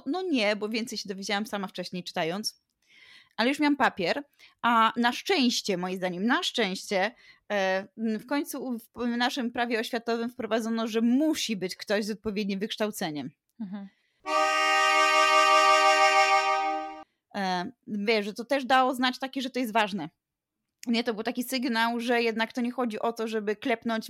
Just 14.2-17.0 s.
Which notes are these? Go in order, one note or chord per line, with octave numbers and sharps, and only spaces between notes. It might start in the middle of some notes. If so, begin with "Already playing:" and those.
D#4 G4